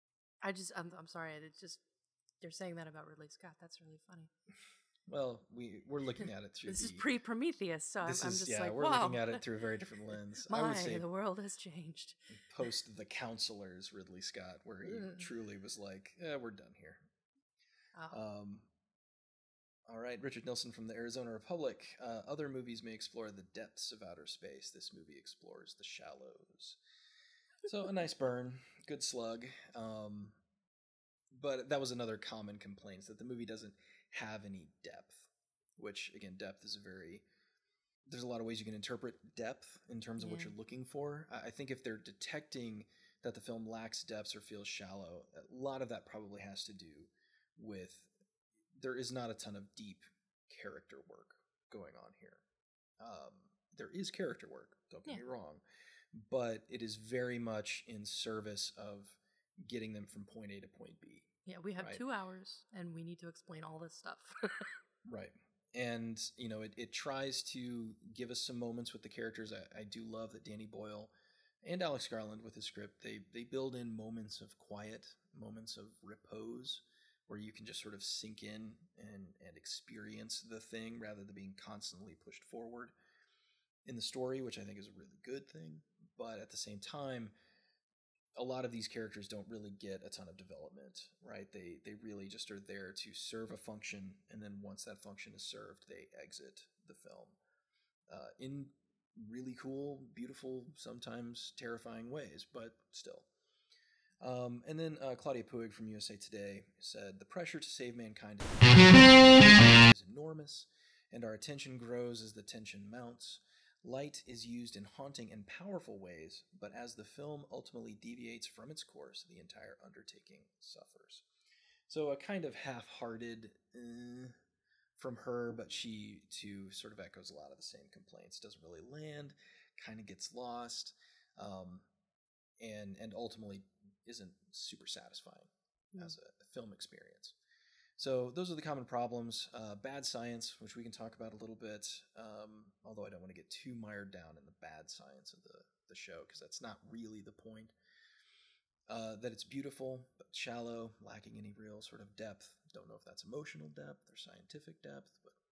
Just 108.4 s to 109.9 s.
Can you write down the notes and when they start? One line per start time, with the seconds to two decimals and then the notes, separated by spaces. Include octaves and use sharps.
108.62 B2
108.76 F#3
108.94 C4
109.40 G#3
109.59 A#2